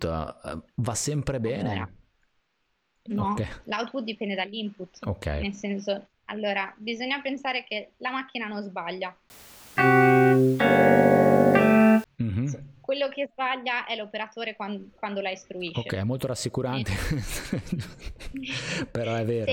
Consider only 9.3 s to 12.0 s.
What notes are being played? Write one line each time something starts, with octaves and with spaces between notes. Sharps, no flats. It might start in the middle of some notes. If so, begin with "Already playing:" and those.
C3 F#4 G4
G1 A#3 B3 C#4
A3 G4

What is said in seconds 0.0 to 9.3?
Uh, va sempre bene? No, okay. l'output dipende dall'input. Ok. Nel senso, allora, bisogna pensare che la macchina non sbaglia.